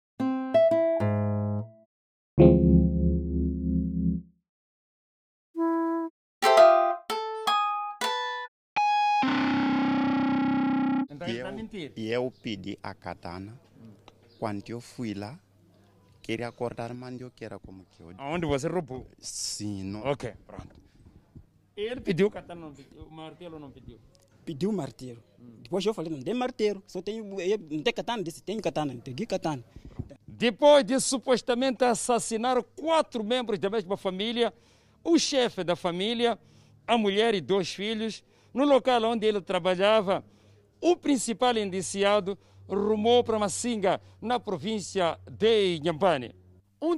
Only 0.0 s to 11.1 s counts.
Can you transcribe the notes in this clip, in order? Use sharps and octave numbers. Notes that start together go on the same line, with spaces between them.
C4
E5
E4
G#2
D2 E3 F3 G#3 C4
E4
G4 A4 C5 E5
F4 G4 E5 D#6
A4
G#5 D#6
B4 A5
G#5
C4 D4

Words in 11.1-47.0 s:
Então e ele está eu, mentindo. E eu pedi a katana. Quando eu fui lá, queria cortar mandioqueira como que eu Aonde você roubou? Sim. Não... Ok, pronto. Ele pediu katana, não pediu, o martelo não pediu. Pediu o martelo. Depois eu falei, não tem martelo, só tenho, não tem katana. Disse, tenho katana, entreguei katana. Depois de supostamente assassinar quatro membros da mesma família, o chefe da família, a mulher e dois filhos, no local onde ele trabalhava, o principal indiciado rumou para Massinga, na província de Inhambane. Um